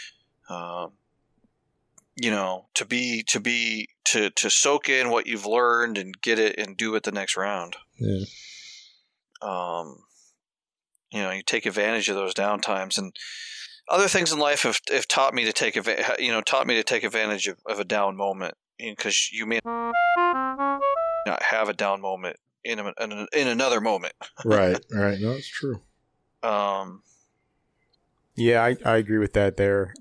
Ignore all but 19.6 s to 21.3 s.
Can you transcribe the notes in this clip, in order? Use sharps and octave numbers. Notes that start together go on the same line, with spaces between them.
A#3
F5
F4
C4
C#4
C#5
E5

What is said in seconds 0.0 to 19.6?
Um, you know, to be to be to to soak in what you've learned and get it and do it the next round. yeah. Um, you know, you take advantage of those downtimes and other things in life have, have taught me to take you know taught me to take advantage of, of a down moment because you may